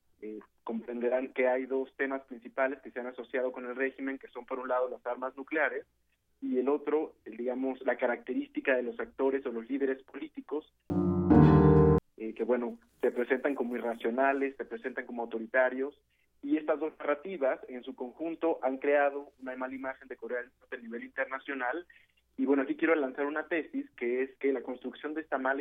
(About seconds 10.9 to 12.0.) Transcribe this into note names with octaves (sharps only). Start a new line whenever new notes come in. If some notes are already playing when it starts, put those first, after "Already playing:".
Already playing: F#2 D3 F3
D#2 D3 G3 A#3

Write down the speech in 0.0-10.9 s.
eh, comprenderán que hay dos temas principales que se han asociado con el régimen, que son por un lado las armas nucleares y el otro, digamos, la característica de los actores o los líderes políticos,